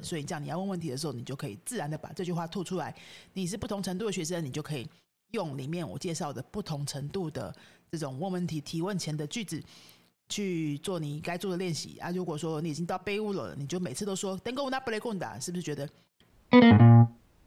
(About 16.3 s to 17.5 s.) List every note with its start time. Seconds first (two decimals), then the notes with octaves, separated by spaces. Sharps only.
16.53 B3
16.62 A#3
16.71 G#2
16.80 A#2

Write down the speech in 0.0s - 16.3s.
所以这样你要问问题的时候，你就可以自然的把这句话吐出来。你是不同程度的学生，你就可以用里面我介绍的不同程度的这种问问题提问前的句子去做你该做的练习啊。如果说你已经到背屋了，你就每次都说 “Dengo na ble gunda”，是不是觉得